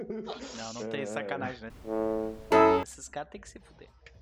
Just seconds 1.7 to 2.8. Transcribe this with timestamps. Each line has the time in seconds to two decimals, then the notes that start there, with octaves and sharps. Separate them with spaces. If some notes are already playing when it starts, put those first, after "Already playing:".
1.86 A2
2.52 F#2 E4 A4 D#6 E6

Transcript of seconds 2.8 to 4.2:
Esses caras tem que se fuder.